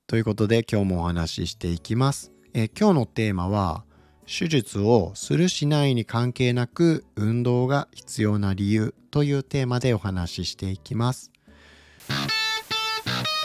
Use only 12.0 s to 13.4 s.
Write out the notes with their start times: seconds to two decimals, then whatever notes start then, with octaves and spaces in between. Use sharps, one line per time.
12.10 C#2
12.29 A4
12.71 A4
13.07 B1
13.25 D#5